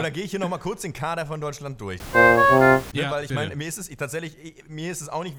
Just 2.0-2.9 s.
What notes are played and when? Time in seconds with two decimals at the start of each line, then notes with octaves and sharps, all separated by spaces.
2.14 A#2 C5
2.37 C#5
2.50 C3
2.61 F4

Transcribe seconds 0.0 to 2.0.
Oder gehe ich hier nochmal kurz den Kader von Deutschland durch?